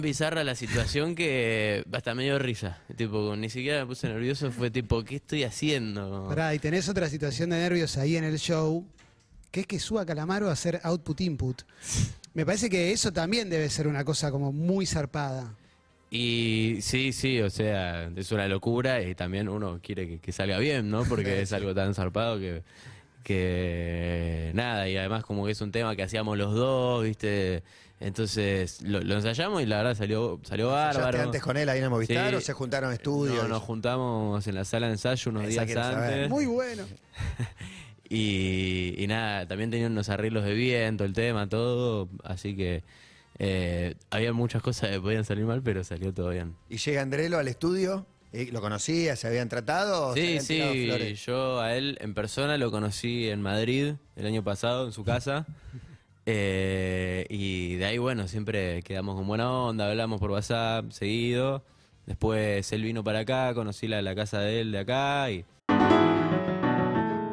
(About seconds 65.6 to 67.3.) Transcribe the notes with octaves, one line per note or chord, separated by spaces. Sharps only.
G#2 B3 D4
G#2 D4 F#4
E4 G#4
E3
E3
F#3
F#3
B2 D4 F#4
F#3
E3 A3
G#3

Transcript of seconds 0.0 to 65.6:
bizarra la situación que hasta me dio risa. Tipo, ni siquiera me puse nervioso, fue tipo, ¿qué estoy haciendo? Pará, y tenés otra situación de nervios ahí en el show, que es que suba Calamaro a hacer output-input. Me parece que eso también debe ser una cosa como muy zarpada. Y sí, sí, o sea, es una locura y también uno quiere que, que salga bien, ¿no? Porque es algo tan zarpado que, que nada, y además como que es un tema que hacíamos los dos, ¿viste? Entonces lo, lo ensayamos y la verdad salió, salió ¿Ensayaste bárbaro. antes con él ahí en Movistar Sí. o se juntaron estudios? No, nos juntamos en la sala de ensayo unos Esa días saber. antes. Muy bueno. Y, y nada, también tenía unos arreglos de viento, el tema, todo. Así que Eh, había muchas cosas que podían salir mal, pero salió todo bien. Y llega Andrelo al estudio, eh, ¿lo conocía? ¿Se habían tratado? o se Sí, habían sí, flores? yo a él en persona lo conocí en Madrid el año pasado, en su casa. Eh, y de ahí, bueno, siempre quedamos con buena onda, hablamos por WhatsApp seguido. Después él vino para acá, conocí la, la casa de él de acá y,